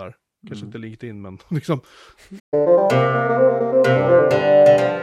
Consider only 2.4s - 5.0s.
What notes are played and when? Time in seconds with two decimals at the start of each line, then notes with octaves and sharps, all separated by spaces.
2.53 D3
2.66 F3
2.77 G3
2.90 C3 A#3
3.13 A#3
3.29 A#3
3.38 C4
3.48 A#3
3.60 A#3
3.72 C4
3.84 C3 A#3
3.96 G2
4.08 F3
4.19 D3
4.30 G2 D3
4.66 D3
4.78 F3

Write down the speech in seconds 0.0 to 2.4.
där. Kanske mm. inte LinkedIn men liksom